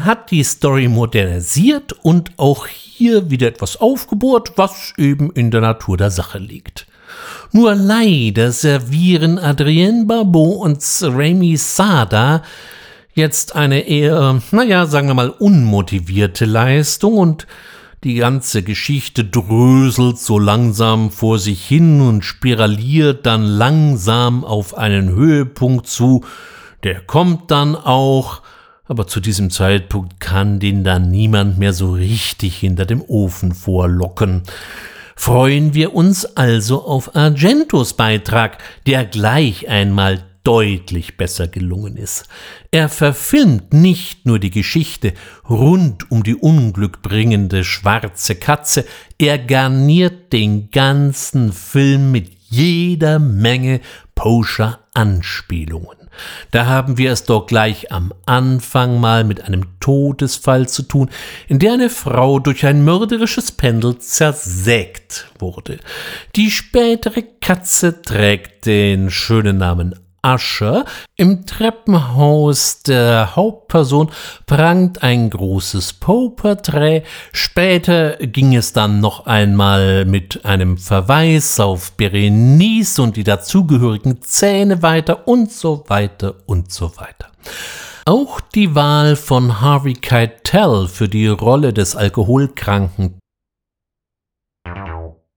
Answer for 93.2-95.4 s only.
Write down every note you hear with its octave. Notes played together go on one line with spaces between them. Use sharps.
F2
G2
E2